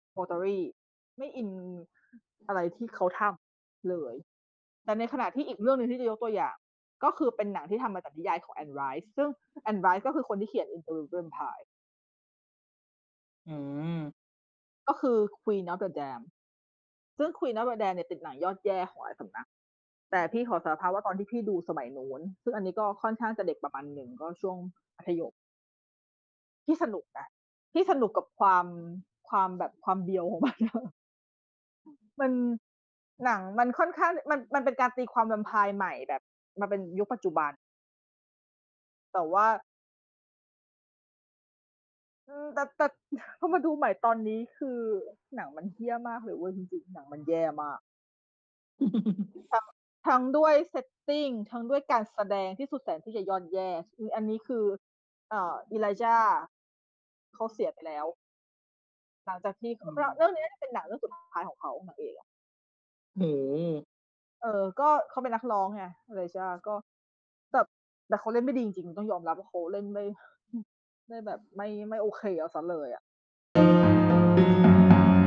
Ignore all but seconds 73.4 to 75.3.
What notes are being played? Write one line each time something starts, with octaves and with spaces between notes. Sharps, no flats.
F3 D#4
G#2
F3
F#3
F#2
F#2